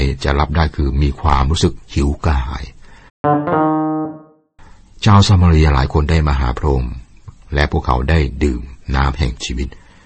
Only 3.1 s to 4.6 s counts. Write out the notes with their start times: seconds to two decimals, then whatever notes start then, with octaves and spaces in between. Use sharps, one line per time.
3.24 D3
3.47 F3
3.52 D#3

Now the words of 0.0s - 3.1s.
จะรับได้คือมีความรู้สึกหิวกระหาย